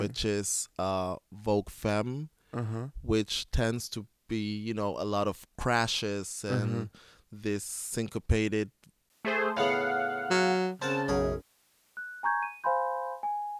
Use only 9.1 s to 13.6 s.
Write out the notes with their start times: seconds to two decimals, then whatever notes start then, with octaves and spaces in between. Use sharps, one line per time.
9.25 A3 G#4 C5
9.57 A2 C#3 B3 F5 F#5
10.30 F#3
10.82 C#3 C4 A#4 F#5 A5
11.08 B1 F#2 C#4 G#4 A#4
11.97 F#6
12.23 G#5 A#5 C#6 G6 G#6
12.43 D#7
12.64 C5 F5 G#5 B5 C6 G6
13.23 G#5